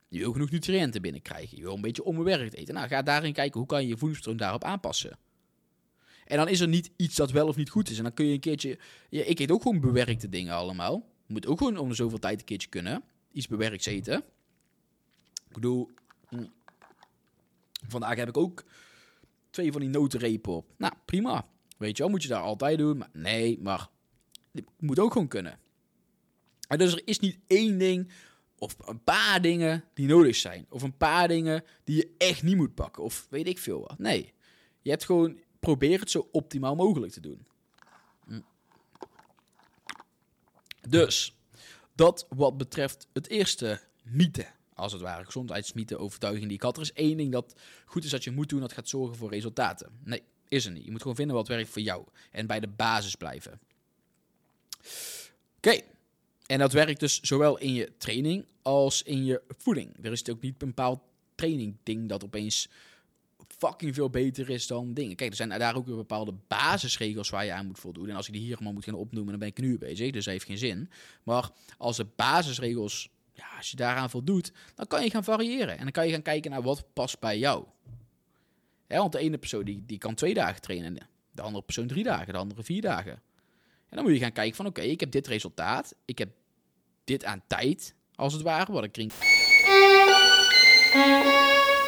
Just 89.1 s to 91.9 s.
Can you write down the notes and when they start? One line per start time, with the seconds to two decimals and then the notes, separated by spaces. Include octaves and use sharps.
89.23 C#7
89.67 G4
90.11 F#6
90.54 C7
90.95 C#4
91.24 C#5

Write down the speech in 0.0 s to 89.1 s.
Je wil genoeg nutriënten binnenkrijgen. Je wil een beetje onbewerkt eten. Nou, ga daarin kijken hoe kan je je voedingsstroom daarop aanpassen. En dan is er niet iets dat wel of niet goed is. En dan kun je een keertje... Ja, ik eet ook gewoon bewerkte dingen allemaal. Moet ook gewoon om de zoveel tijd een keertje kunnen. Iets bewerkt eten. Ik bedoel... Hm. Vandaag heb ik ook twee van die notenrepen op. Nou, prima. Weet je wel, moet je daar altijd doen. Maar nee, maar... Moet ook gewoon kunnen. En dus er is niet één ding of een paar dingen die nodig zijn. Of een paar dingen die je echt niet moet pakken. Of weet ik veel wat. Nee. Je hebt gewoon, probeer het zo optimaal mogelijk te doen. Hm. Dus, dat wat betreft het eerste mythe. Als het ware, gezondheidsmythe, overtuiging die ik had. Er is één ding dat goed is dat je moet doen, dat gaat zorgen voor resultaten. Nee, is er niet. Je moet gewoon vinden wat werkt voor jou. En bij de basis blijven. Oké, en dat werkt dus zowel in je training als in je voeding. Er is ook niet een bepaald training ding dat opeens fucking veel beter is dan dingen. Kijk, er zijn daar ook weer bepaalde basisregels waar je aan moet voldoen. En als ik die hier allemaal moet gaan opnoemen, dan ben ik nu bezig. Dus dat heeft geen zin. Maar als de basisregels, ja, als je daaraan voldoet, dan kan je gaan variëren. En dan kan je gaan kijken naar wat past bij jou. Ja, want de ene persoon die, die kan twee dagen trainen. De andere persoon drie dagen, de andere vier dagen. En dan moet je gaan kijken van oké, ik heb dit resultaat. Ik heb dit aan tijd, als het ware, wat ik erin